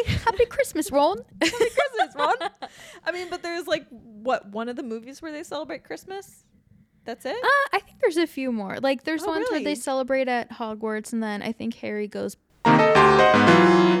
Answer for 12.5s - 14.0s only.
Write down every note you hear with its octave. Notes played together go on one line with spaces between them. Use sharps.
C3 D#3 A#3 A#5
A4 D#5
D2 G4 C6
C5 D#5 F#5
G#2 B3
E3 F#3 F4